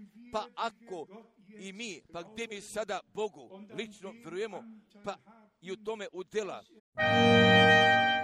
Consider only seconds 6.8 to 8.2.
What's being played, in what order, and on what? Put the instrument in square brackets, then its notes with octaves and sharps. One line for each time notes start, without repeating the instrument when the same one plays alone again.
[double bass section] A1 F#2 A#3 [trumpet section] D4 G5 [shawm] D#5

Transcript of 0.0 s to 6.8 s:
pa ako i mi, pa gdje mi sada Bogu lično vjerujemo, pa i u tome udjela